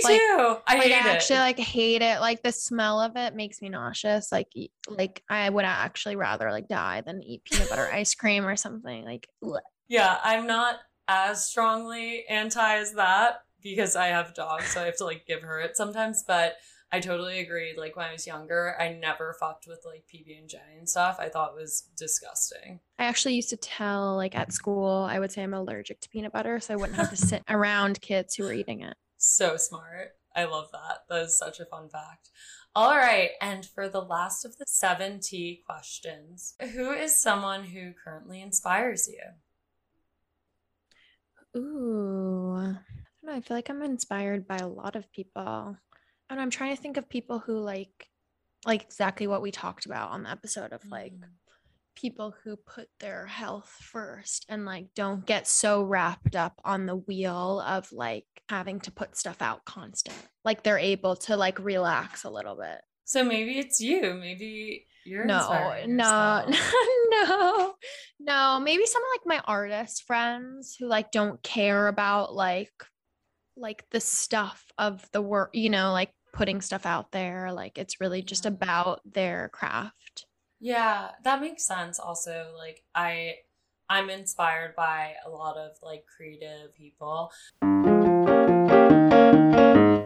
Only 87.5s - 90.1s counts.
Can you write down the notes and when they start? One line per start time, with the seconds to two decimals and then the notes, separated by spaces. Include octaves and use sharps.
87.62 G2
87.84 F3 G#3
88.05 F3
88.26 A#3 C#4 G4
88.47 F3
88.68 A#3 C#4 G4
88.90 D#3
89.11 A#3 C#4
89.33 D#3
89.53 A#3 C#4
89.75 G#2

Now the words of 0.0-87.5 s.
Like, I like, hate I actually it. like hate it. Like the smell of it makes me nauseous. Like, like I would actually rather like die than eat peanut butter ice cream or something. Like, bleh. yeah, I'm not as strongly anti as that because I have dogs, so I have to like give her it sometimes. But I totally agree. Like when I was younger, I never fucked with like PB and J and stuff. I thought it was disgusting. I actually used to tell like at school, I would say I'm allergic to peanut butter, so I wouldn't have to sit around kids who were eating it. So smart. I love that. That is such a fun fact. All right. And for the last of the seven T questions, who is someone who currently inspires you? Ooh, I don't know. I feel like I'm inspired by a lot of people and I'm trying to think of people who like like exactly what we talked about on the episode of like mm. people who put their health first and like don't get so wrapped up on the wheel of like having to put stuff out constant. Like they're able to like relax a little bit. So maybe it's you. Maybe you're no, no, no, no. Maybe some of like my artist friends who like don't care about like like the stuff of the work, you know, like putting stuff out there. Like it's really just about their craft. Yeah, that makes sense. Also, like I I'm inspired by a lot of like creative people